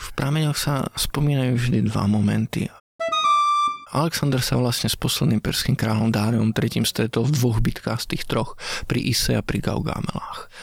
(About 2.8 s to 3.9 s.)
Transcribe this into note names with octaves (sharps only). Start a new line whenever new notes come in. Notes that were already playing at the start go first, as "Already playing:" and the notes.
E5
D#6
D6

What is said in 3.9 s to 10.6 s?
Alexander sa vlastne s posledným perským kráľom Dareom tretím stretol v dvoch bitkách z tých troch, pri Ise a pri Gaugamelách.